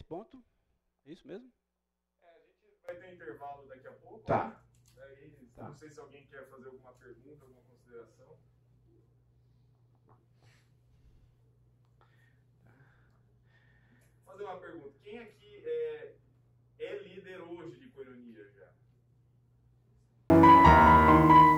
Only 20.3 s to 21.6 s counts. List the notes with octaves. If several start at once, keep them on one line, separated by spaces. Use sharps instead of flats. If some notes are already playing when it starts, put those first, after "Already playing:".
Already playing: F#2 E3
B5
D#2 A#5
B5
D#3 C6
B5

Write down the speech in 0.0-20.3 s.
ponto. É isso mesmo? É, a gente vai ter um intervalo daqui a pouco. Tá. Né? Aí, tá. Não sei se alguém quer fazer alguma pergunta, alguma consideração. fazer uma pergunta. Quem aqui é, é líder hoje de coinonia já?